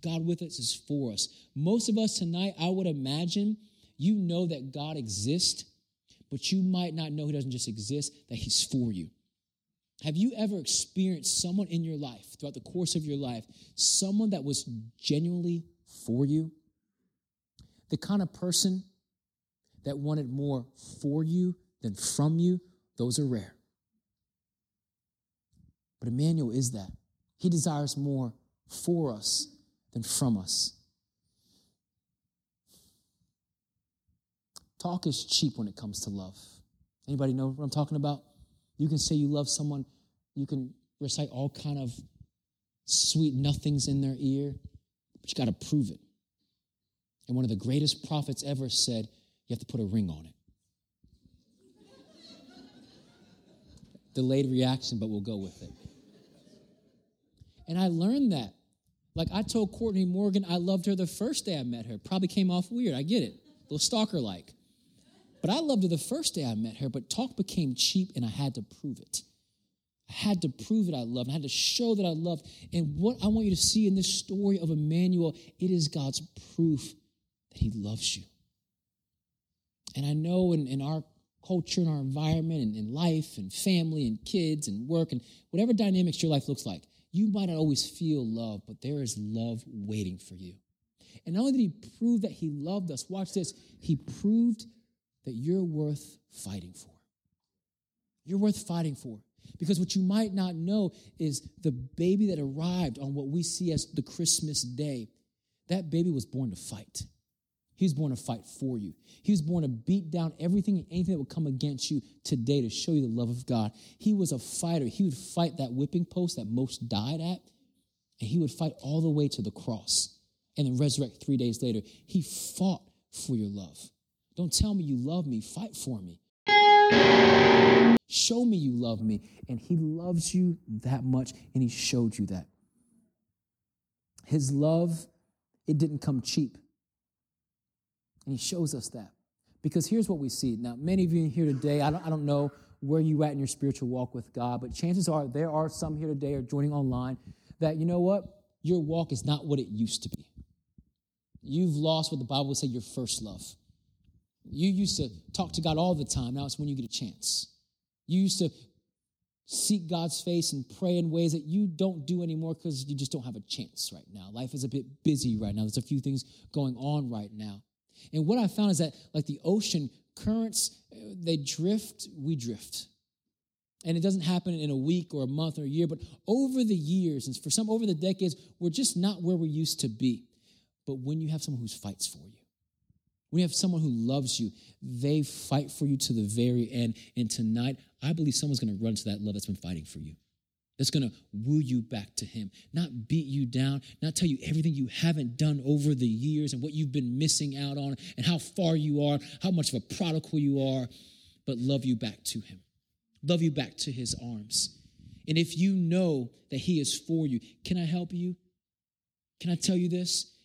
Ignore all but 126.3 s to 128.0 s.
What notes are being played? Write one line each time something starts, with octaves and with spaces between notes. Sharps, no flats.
G#4
A#3 C#4 D4 F#4 G4